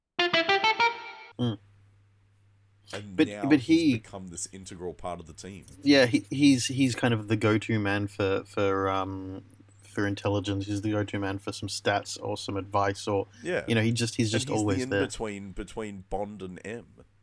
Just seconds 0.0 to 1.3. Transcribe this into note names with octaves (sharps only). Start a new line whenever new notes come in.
F4
E4
G4
A4
A#4